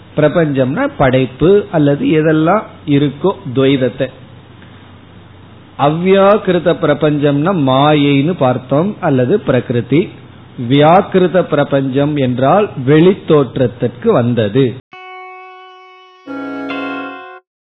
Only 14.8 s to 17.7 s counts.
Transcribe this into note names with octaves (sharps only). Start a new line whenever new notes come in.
F#4
G#2 E3 C#4
F#4 C5 F5